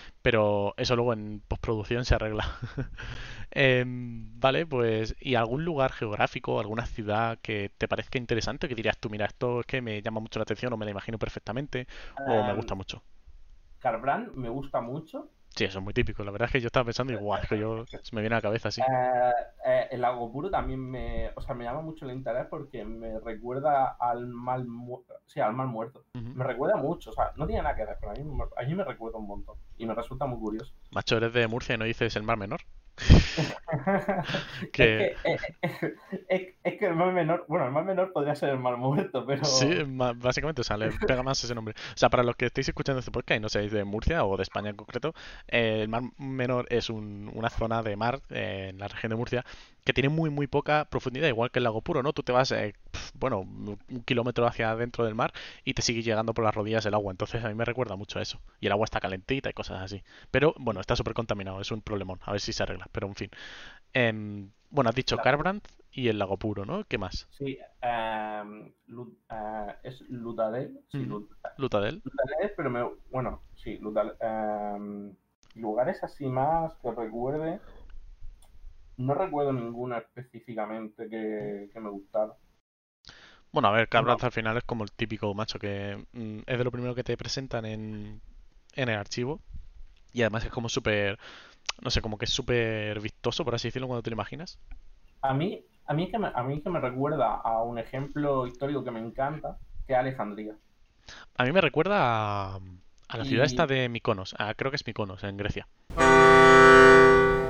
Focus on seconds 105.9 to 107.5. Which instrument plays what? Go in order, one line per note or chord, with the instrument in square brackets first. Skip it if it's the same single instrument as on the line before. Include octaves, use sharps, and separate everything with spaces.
[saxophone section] C3 E3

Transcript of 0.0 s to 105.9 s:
Pero eso luego en postproducción se arregla. Em, vale, pues... ¿Y algún lugar geográfico, alguna ciudad que te parezca interesante? Que dirías tú, mira, esto es que me llama mucho la atención o me la imagino perfectamente o me Em, gusta mucho. Carbran me gusta mucho. Sí, eso es muy típico. La verdad es que yo estaba pensando igual, que yo se me viene a la cabeza así. Eh, eh, el lago puro también me, o sea, me llama mucho el interés porque me recuerda al mal, mu- sí, al mal muerto. Me recuerda mucho, o sea, no tiene nada que ver, pero a mí, a mí me recuerda un montón y me resulta muy curioso. Macho, eres de Murcia y no dices el Mar Menor. Es Que- que, eh, eh, es, es que el mal menor, bueno, el mal menor podría ser el mal muerto, pero Sí, básicamente, o sea, le pega más ese nombre. O sea, para los que estéis escuchando este podcast y no seáis de Murcia o de España en concreto, eh, el Mar Menor es un- una zona de mar eh, en la región de Murcia que tiene muy, muy poca profundidad, igual que el Lago Puro, ¿no? Tú te vas, eh, pf, bueno, un kilómetro hacia adentro del mar y te sigue llegando por las rodillas el agua. Entonces a mí me recuerda mucho a eso. Y el agua está calentita y cosas así. Pero bueno, está súper contaminado, es un problemón. A ver si se arregla, pero en fin. Em, bueno, has dicho Carbrandt y el Lago Puro, ¿no? ¿Qué más? sí, em, Lu- eh, es Lutadel, sí. Lut- Lutadel. Lutadel, pero me, bueno, sí, Lutadel, em, lugares así más que recuerde, no recuerdo ninguno específicamente que, que me gustara. Bueno, a ver, Carbrandt al final es como el típico macho que mm, es de lo primero que te presentan en, en el archivo y además es como súper, no sé, como que es súper vistoso, por así decirlo, cuando te lo imaginas. A mí, a mí que me, a mí que me recuerda a un ejemplo histórico que me encanta, que es Alejandría. A mí me recuerda a, a la ciudad esta de Mykonos, ah, creo que es Mykonos, en Grecia.